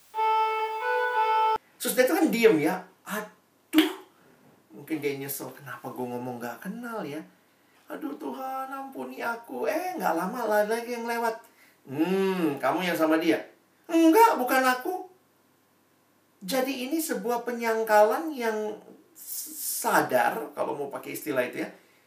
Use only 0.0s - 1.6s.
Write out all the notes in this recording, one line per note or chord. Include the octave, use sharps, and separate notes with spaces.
A4
B4
A4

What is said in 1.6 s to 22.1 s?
Terus dia itu kan diem ya. Aduh, mungkin dia nyesel, kenapa gue ngomong gak kenal ya? Aduh Tuhan, ampuni aku. Eh, nggak lama lagi yang lewat. Hmm, kamu yang sama dia? Enggak, bukan aku. Jadi ini sebuah penyangkalan yang sadar, kalau mau pakai istilah itu ya.